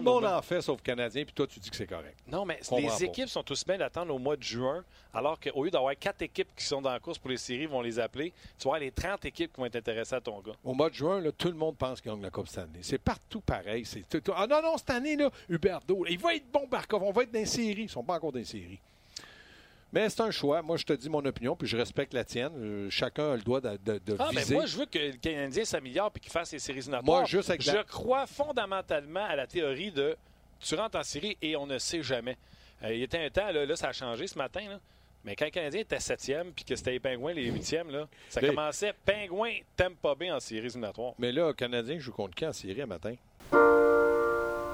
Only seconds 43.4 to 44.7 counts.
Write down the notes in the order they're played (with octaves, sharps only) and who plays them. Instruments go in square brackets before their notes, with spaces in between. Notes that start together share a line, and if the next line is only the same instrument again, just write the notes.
[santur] D4 F4 A#4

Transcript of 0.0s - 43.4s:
Tout le monde au en fait, sauf le Canadien, puis toi, tu dis que c'est correct. Non, mais comprends les pas. équipes sont aussi bien d'attendre au mois de juin, alors qu'au lieu d'avoir quatre équipes qui sont dans la course pour les séries, vont les appeler. Tu avoir les 30 équipes qui vont être intéressées à ton gars. Au mois de juin, là, tout le monde pense qu'il gagne la Coupe Stanley. C'est partout pareil. C'est tout- tout- Ah non, non, cette année, là, Huberdo, il va être bon, Barkov, on va être dans les séries. Ils sont pas encore dans les séries. Mais c'est un choix. Moi, je te dis mon opinion, puis je respecte la tienne. Euh, chacun a le droit de, de- de Ah, mais moi, je veux que le Canadien s'améliore et qu'il fasse les séries éliminatoires. Moi, juste avec Je la- crois fondamentalement à la théorie de tu rentres en série et on ne sait jamais. Euh, il y était un temps, là, là, ça a changé ce matin, là. mais quand le Canadien était septième puis que c'était les Pingouins les huitièmes, là, ça Mais- commençait Pingouins, Tampa Bay en séries éliminatoires. Mais là, le Canadien joue contre qui en série un matin?